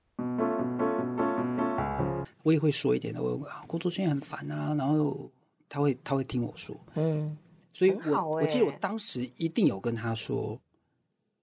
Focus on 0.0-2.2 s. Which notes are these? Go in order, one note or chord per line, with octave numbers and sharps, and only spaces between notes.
B2
A3 C#4 F4 A4
B2
A3 C#4 F4 A4
B2
A3 C#4 F4 A4
B2
A3 C#4 F4 A4
C#2
C#3 F3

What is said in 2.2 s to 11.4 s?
我也会说一点的。我工作现在很烦啊，然后他会他会听我说，嗯，所以我、欸、我记得我当时一定有跟他说，